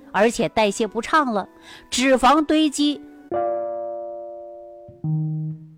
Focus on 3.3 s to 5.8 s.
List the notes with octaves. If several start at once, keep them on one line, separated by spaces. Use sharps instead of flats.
F4 D5 F5
D#3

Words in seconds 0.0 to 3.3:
而且代谢不畅了，脂肪堆积。